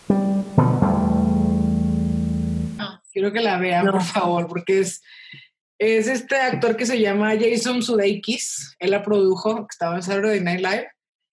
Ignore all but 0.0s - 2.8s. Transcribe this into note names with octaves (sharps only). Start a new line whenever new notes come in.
G3
B2 D3 F3
E2 G3 A3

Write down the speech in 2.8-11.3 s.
No. Quiero que la vean, no. por favor, porque es, es este actor que se llama Jason Sudeikis. Él la produjo, que estaba en Saturday Night Live.